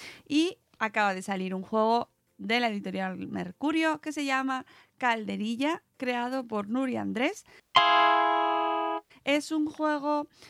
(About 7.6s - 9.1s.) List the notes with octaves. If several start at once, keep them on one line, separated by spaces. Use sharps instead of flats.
E4 G#4 F5 C6